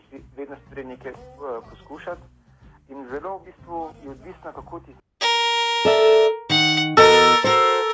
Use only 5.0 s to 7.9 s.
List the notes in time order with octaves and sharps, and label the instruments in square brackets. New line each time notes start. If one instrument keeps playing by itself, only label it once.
[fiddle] A#4
[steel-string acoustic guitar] A4 D5 E5
[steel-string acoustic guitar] D#3 [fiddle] F#5
[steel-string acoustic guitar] E2 F#4 D#5 [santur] A4 [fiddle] A#4
[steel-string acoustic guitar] F#4 C5 [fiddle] A#4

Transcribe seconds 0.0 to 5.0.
si vedno stvari nekaj uh, poskušati in zelo v bistvu je odvisno, kako ti z